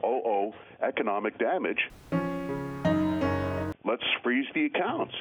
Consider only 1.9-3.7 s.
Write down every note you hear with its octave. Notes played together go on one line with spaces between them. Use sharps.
F3 C#4
C#3
F#2 D#4
F#1 C#4
D#4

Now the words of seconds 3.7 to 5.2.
Let's freeze the accounts.